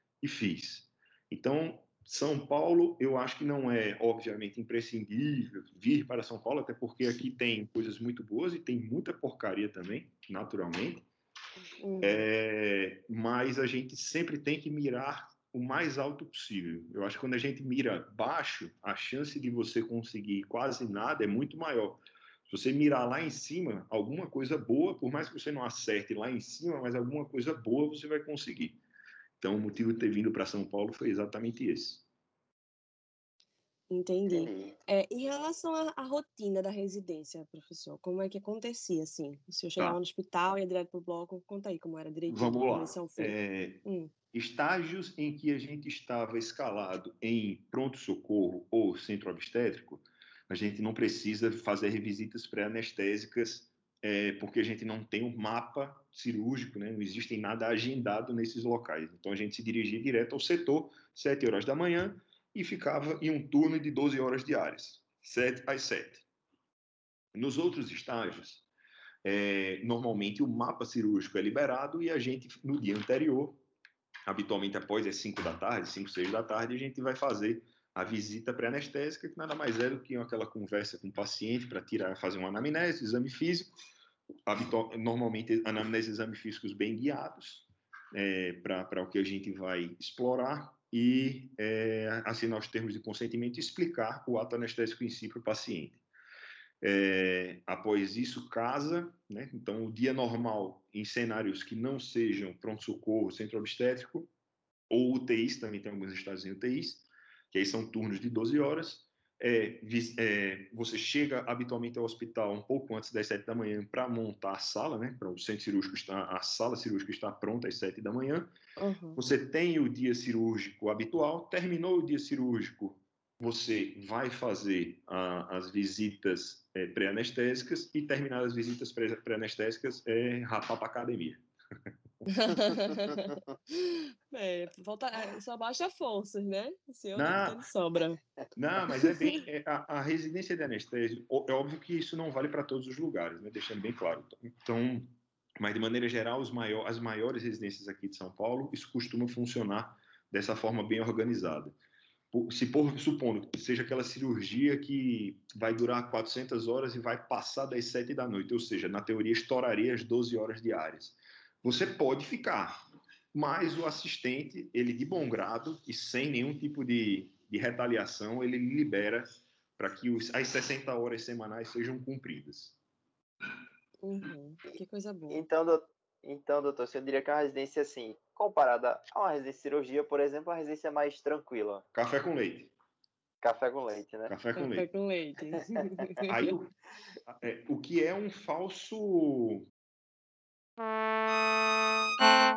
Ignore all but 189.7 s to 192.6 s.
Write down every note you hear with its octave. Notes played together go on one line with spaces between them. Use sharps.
A3
D#6
A3 C4 F#6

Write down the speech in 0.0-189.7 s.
e fiz. Então, São Paulo, eu acho que não é, obviamente, imprescindível vir para São Paulo, até porque aqui tem coisas muito boas e tem muita porcaria também, naturalmente. É, mas a gente sempre tem que mirar o mais alto possível. Eu acho que quando a gente mira baixo, a chance de você conseguir quase nada é muito maior. Se você mirar lá em cima, alguma coisa boa, por mais que você não acerte lá em cima, mas alguma coisa boa você vai conseguir. Então, o motivo de ter vindo para São Paulo foi exatamente esse. Entendi. É, em relação à, à, rotina da residência, professor, como é que acontecia assim? O senhor chegava tá. no hospital, ia direto para o bloco, conta aí como era direitinho. Vamos lá. É, hum. Estágios em que a gente estava escalado em pronto-socorro ou centro obstétrico, a gente não precisa fazer revisitas pré-anestésicas, é, porque a gente não tem um mapa cirúrgico, né? não existe nada agendado nesses locais. Então a gente se dirigia direto ao setor, 7 horas da manhã, e ficava em um turno de 12 horas diárias, 7 às 7. Nos outros estágios, é, normalmente o mapa cirúrgico é liberado e a gente, no dia anterior, habitualmente após as 5 da tarde, 5, 6 da tarde, a gente vai fazer a visita pré-anestésica, que nada mais é do que aquela conversa com o paciente para tirar, fazer uma anamnese, exame físico, normalmente anamnese e exame físicos bem guiados é, para o que a gente vai explorar e é, assinar os termos de consentimento e explicar o ato anestésico em si para o paciente. É, após isso, casa, né? então o dia normal em cenários que não sejam pronto-socorro, centro obstétrico, ou UTIs, também tem alguns estados em UTIs, que aí são turnos de 12 horas. É, é, você chega habitualmente ao hospital um pouco antes das 7 da manhã para montar a sala, né? Para o centro cirúrgico estar, a sala cirúrgica está pronta às 7 da manhã. Uhum. Você tem o dia cirúrgico habitual, terminou o dia cirúrgico, você vai fazer a, as visitas é, pré-anestésicas e terminadas as visitas pré-anestésicas é rapar para academia. é, volta, é, só baixa forças, né? O senhor não, não sobra. Não, mas é bem. É, a, a, residência de anestésio, é óbvio que isso não vale para todos os lugares, né? Deixando bem claro. Então, mas de maneira geral, maior, as maiores residências aqui de São Paulo, isso costuma funcionar dessa forma bem organizada. Se por, supondo que seja aquela cirurgia que vai durar 400 horas e vai passar das 7 da noite, ou seja, na teoria estouraria as 12 horas diárias você pode ficar, mas o assistente, ele de bom grado e sem nenhum tipo de, de retaliação, ele libera para que os, as 60 horas semanais sejam cumpridas. Uhum. Que coisa boa. Então, doutor, então, doutor, você diria que a residência, assim, comparada a uma residência de cirurgia, por exemplo, a residência é mais tranquila. Café com leite. Café com leite, né? Café com Café leite. com leite. Aí, o, é, o que é um falso.